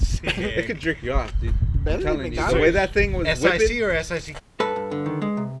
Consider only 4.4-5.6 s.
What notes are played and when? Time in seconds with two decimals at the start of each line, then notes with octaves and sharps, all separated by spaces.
4.60 G2 A4 B4
4.76 G2
4.91 D3
5.06 D#3
5.22 G#3
5.37 C3